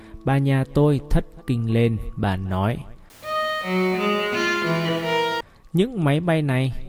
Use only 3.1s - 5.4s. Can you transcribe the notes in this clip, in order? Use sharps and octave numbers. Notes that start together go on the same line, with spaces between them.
D#5
F#3
G#3
F4
E3
A#4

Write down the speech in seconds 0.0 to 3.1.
Bà nhà tôi thất kinh lên, bà nói